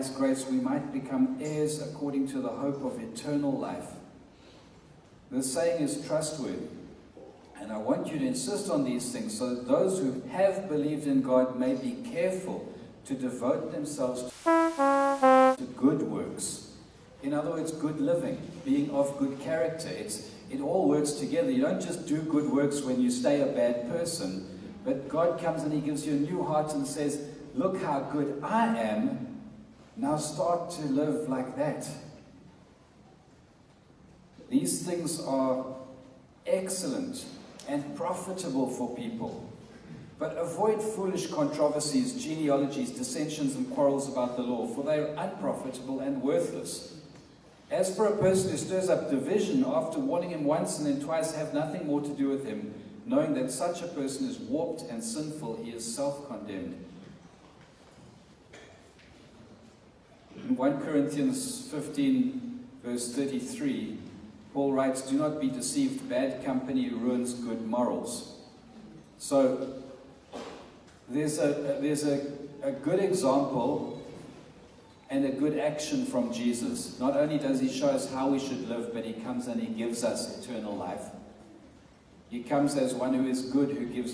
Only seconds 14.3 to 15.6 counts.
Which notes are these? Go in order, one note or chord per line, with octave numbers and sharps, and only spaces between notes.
E4
C#4
C4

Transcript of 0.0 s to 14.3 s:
his grace, we might become heirs according to the hope of eternal life. The saying is trustworthy. And I want you to insist on these things so that those who have believed in God may be careful to devote themselves